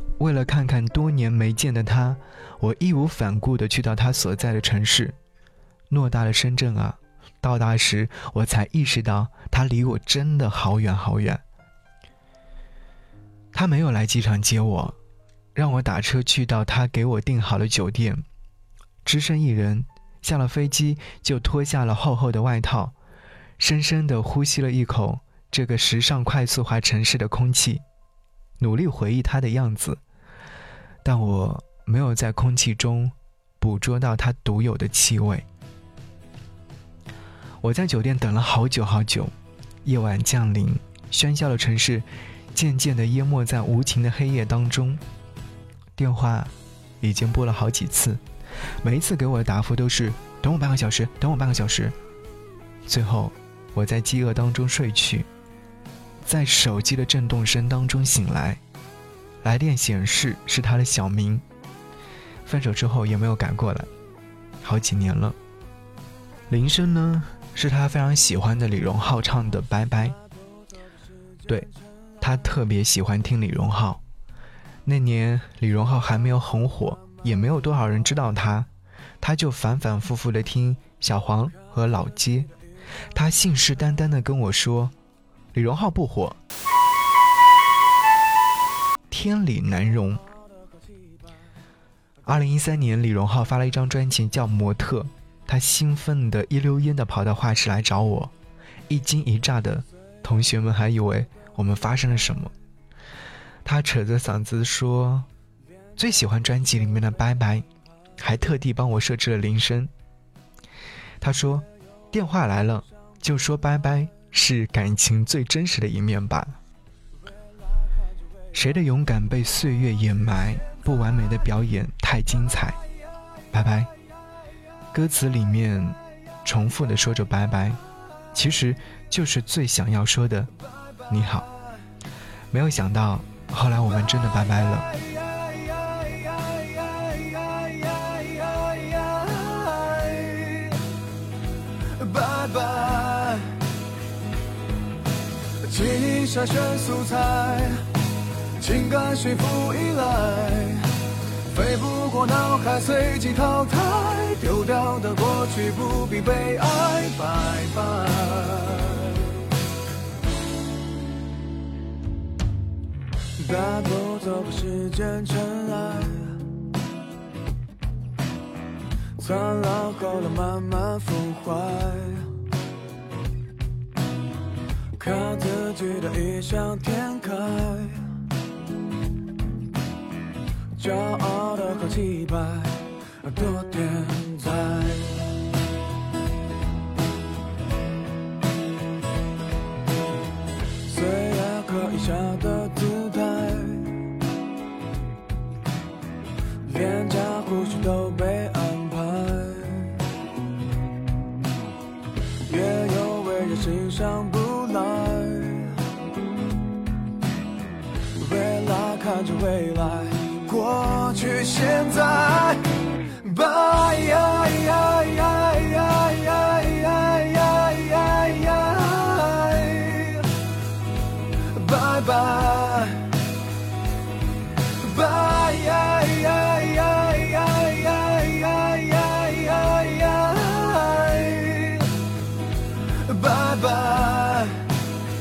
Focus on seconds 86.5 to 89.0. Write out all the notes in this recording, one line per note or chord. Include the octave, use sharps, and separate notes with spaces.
C#6
B5
C#6
B5
B5
C#6
B5
A5
B5
B5
C#6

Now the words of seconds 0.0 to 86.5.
为了看看多年没见的他，我义无反顾的去到他所在的城市。偌大的深圳啊！到达时，我才意识到他离我真的好远好远。他没有来机场接我，让我打车去到他给我订好的酒店。只身一人下了飞机，就脱下了厚厚的外套，深深的呼吸了一口这个时尚快速化城市的空气，努力回忆他的样子，但我没有在空气中捕捉到他独有的气味。我在酒店等了好久好久，夜晚降临，喧嚣的城市渐渐地淹没在无情的黑夜当中。电话已经拨了好几次，每一次给我的答复都是“等我半个小时，等我半个小时”。最后，我在饥饿当中睡去，在手机的震动声当中醒来，来电显示是他的小名。分手之后也没有改过来，好几年了。铃声呢？是他非常喜欢的李荣浩唱的《拜拜》。对，他特别喜欢听李荣浩。那年李荣浩还没有很火，也没有多少人知道他，他就反反复复的听小黄和老街。他信誓旦旦的跟我说：“李荣浩不火，